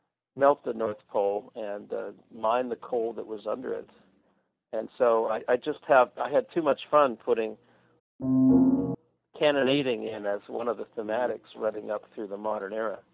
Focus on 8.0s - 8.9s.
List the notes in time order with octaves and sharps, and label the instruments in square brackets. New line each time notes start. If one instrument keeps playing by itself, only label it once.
[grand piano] C3 [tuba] C4
[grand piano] F3 A#3 C#4
C3